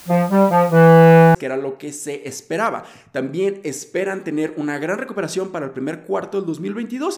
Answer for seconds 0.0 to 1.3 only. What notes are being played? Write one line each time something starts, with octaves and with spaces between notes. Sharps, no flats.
F3
G3
F3
E3